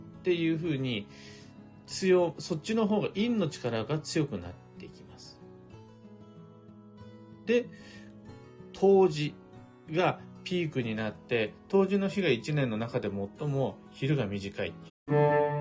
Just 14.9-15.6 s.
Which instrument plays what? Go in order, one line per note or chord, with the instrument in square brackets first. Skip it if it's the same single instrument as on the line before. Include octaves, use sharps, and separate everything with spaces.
[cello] D3